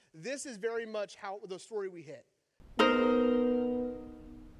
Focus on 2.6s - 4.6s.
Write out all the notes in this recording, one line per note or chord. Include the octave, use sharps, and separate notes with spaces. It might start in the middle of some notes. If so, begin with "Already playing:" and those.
B3 D#4 A#4 C5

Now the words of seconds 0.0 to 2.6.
This is very much how the story we hit.